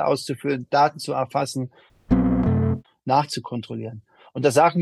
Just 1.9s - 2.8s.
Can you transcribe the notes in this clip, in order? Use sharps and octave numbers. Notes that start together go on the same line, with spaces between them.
A#1 F#3 B3 C4
F#2 C3 A3